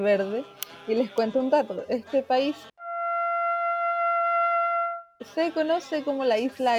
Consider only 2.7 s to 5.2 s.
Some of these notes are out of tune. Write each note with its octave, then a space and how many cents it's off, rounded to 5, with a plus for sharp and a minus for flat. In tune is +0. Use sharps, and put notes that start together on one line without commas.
F5 -35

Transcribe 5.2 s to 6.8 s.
se conoce como la isla